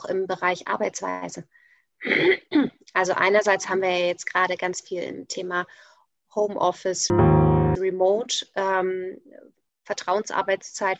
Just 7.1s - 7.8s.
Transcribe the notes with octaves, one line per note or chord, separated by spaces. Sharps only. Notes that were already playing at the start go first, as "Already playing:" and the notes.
Already playing: G#2 F3
D#2